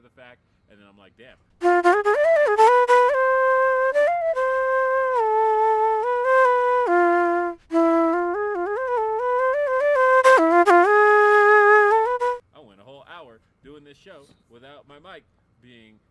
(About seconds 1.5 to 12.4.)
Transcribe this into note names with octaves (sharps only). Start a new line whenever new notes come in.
F4
F4
G#4
G#4
D5
E5
D5
G#4
A4
B4
B4
D5
C5
D5
F5
E5
C5
A4
B4
C5
B4
F4
E4
F4
G#4
F4
G#4
C5
B4
A4
B4
C5
D5
C5
D5
C5
C5
E4
F4
G#4
F4
G#4
A4
B4
B4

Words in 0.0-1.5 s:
the fact. And then I'm like, damn,